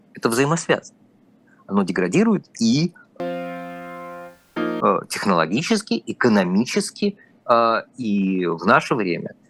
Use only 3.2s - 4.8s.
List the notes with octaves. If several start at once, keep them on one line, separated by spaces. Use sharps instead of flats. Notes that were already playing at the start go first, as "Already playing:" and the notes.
Already playing: F3 C4 F4
F3 A#3 D#4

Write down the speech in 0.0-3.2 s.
Это взаимосвязано. Оно деградирует и